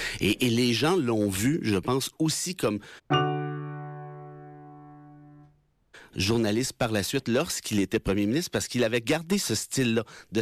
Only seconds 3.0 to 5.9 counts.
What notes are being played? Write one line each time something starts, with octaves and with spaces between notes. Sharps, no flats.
D3 F#4 D6 F#6 F7